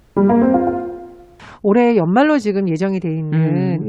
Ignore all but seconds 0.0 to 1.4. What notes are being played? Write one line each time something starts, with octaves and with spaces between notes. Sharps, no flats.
G3
A#3
C4
F4
F4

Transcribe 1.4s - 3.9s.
올해 연말로 지금 예정이 돼 있는 음.